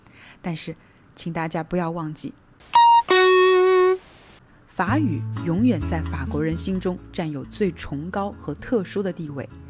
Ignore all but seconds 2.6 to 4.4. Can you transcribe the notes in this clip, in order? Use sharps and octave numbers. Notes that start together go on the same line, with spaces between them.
A#5
F#4